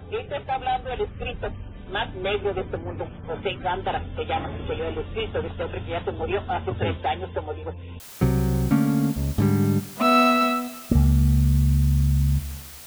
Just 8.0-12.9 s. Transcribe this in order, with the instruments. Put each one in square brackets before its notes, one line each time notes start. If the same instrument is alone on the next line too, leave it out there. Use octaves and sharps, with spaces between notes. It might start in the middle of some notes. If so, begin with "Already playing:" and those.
[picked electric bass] C2 C3 F#3
D3 A3 A#3 C#4
C#2
G#2 D3 G3
[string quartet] B3 E5 E6
[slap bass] C#2 A#3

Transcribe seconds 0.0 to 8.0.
Esto está hablando el escrito más negro de este mundo, José Gándara, se llama, se yo el escrito de este hombre que ya se murió hace 30 años, como digo,